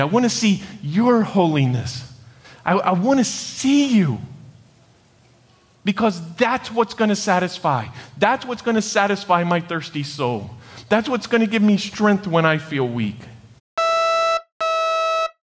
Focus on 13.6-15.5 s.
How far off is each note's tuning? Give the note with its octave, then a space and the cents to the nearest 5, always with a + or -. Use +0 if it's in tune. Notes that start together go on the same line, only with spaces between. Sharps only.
E5 +0
E5 -25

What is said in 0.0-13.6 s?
I want to see your holiness. I, I want to see you because that's what's going to satisfy. That's what's going to satisfy my thirsty soul. That's what's going to give me strength when I feel weak.